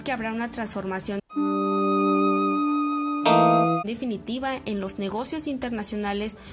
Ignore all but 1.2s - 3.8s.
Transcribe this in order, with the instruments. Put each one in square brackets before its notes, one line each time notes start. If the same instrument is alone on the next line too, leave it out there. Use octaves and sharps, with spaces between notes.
[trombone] G3 [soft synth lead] D4 [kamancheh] D#6
[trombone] E3 [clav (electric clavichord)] A3 A#3 D#4 [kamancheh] F5 D#6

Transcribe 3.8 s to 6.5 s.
definitiva en los negocios internacionales